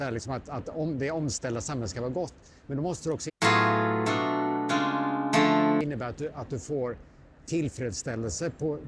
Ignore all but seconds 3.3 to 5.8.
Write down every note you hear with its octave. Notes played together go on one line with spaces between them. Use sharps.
A2 F#3 B3 F4 G#4
B2 A3 D4
C#3 G#3 D4 F4
D3 F3 A3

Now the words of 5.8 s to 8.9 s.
innebära att du, att du får tillfredsställelse på,